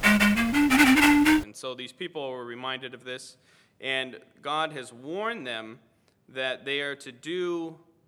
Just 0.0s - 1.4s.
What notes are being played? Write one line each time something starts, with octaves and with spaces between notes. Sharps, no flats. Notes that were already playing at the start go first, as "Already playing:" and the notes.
G#3
G#3
A#3
D4
C4
D4
C4
D#4
D4
D#4